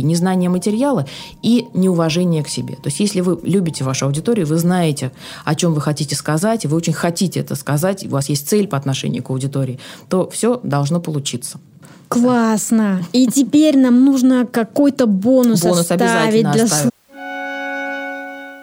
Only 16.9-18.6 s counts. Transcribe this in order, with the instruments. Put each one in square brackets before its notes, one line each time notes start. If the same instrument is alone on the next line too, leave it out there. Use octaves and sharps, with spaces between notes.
[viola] C#4 F#5